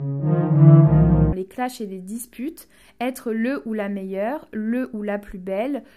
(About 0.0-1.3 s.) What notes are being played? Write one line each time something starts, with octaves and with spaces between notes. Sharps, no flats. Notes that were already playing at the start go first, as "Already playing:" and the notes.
Already playing: C#3
D#3 F3
D3 E3
B1 A2 D#3 F3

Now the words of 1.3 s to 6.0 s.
les clashs et les disputes, être le ou la meilleure, le ou la plus belle,